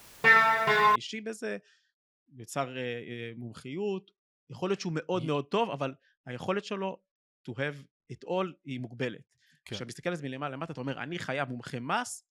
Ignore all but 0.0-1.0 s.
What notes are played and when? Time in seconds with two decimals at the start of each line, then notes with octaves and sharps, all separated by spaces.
0.24 A3
0.67 G#3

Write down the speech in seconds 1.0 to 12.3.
אישי בזה, יצר מומחיות, יכול להיות שהוא מאוד מאוד טוב, אבל היכולת שלו to have את all היא מוגבלת. כן. כשאתה מסתכל על זה מלמעלה למטה, אתה אומר, אני חייב מומחה מס,